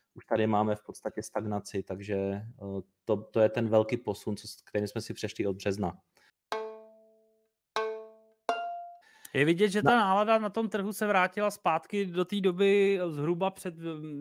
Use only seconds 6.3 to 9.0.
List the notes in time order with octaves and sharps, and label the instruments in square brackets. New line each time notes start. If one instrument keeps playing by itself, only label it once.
[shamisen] A3
A3
F5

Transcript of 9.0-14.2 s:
Je vidět, že ta nálada na tom trhu se vrátila zpátky do té doby zhruba před